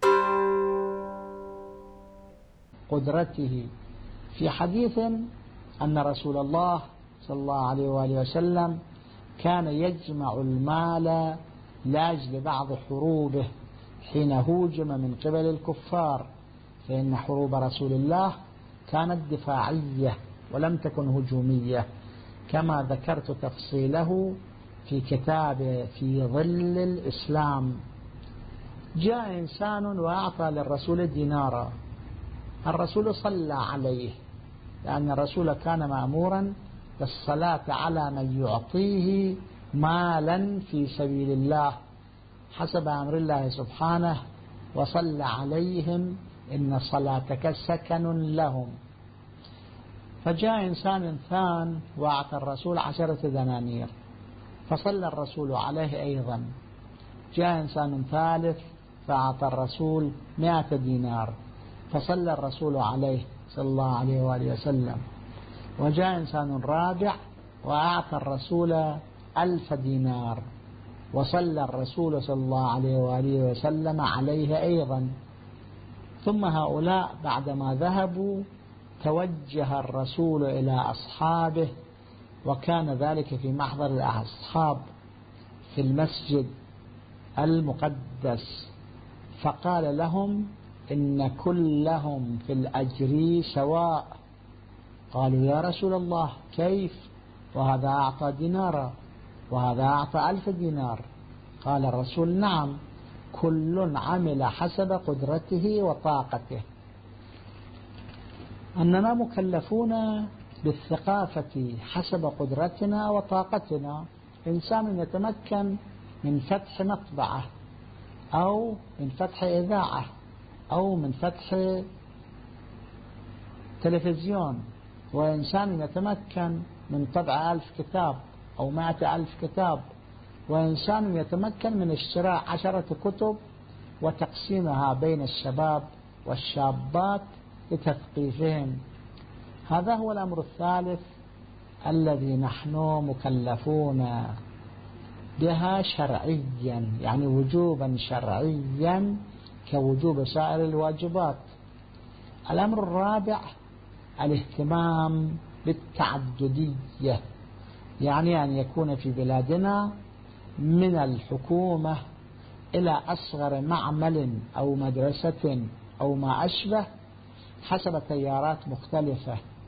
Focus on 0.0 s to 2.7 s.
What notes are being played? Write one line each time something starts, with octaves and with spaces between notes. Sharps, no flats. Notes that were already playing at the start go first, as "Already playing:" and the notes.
G3 D4 C5